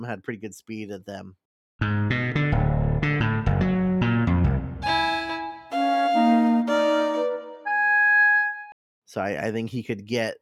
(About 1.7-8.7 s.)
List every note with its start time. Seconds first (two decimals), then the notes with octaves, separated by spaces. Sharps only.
1.81 G#2
2.10 B2
2.35 D3
2.52 D1
3.02 D3
3.20 A2
3.46 F#1
3.61 F#3
4.01 A#2
4.27 F2
4.44 C2
4.82 E4 G#5
5.72 C#4 F5
6.14 A#3 D#4
6.67 D#4 D5 F6
7.15 B4
7.67 G#5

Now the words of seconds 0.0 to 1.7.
Had pretty good speed at them.